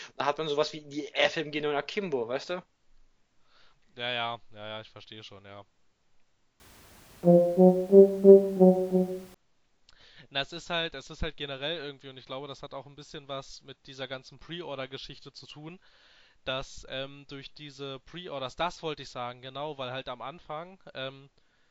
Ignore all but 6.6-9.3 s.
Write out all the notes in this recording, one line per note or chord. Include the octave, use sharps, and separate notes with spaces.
F3
F#3
G3
G3
F#3
F#3